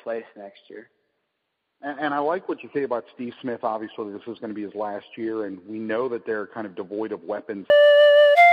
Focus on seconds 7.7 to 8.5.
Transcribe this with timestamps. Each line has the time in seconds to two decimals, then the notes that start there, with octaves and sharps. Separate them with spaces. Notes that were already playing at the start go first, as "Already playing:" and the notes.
Already playing: D5
8.36 F5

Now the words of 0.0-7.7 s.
place next year. And, and I like what you say about Steve Smith. Obviously, this is going to be his last year, and we know that they're kind of devoid of weapons